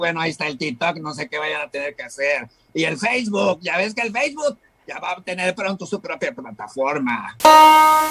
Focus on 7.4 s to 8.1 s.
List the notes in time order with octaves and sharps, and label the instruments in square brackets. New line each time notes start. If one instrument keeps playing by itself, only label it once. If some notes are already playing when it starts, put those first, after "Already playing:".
[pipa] D#4